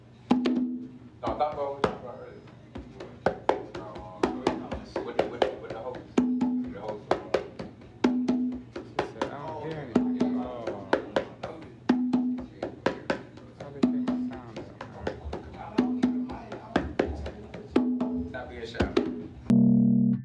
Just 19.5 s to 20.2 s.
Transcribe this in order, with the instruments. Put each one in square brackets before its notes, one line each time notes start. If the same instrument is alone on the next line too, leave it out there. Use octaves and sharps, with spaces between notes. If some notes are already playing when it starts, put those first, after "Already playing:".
Already playing: [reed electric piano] C3 G3 A#3